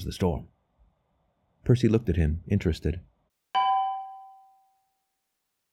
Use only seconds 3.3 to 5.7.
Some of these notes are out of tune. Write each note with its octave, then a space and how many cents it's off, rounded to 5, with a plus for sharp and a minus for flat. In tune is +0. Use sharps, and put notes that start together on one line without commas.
G5 -25 B5 +30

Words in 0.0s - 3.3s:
the storm. Percy looked at him, interested.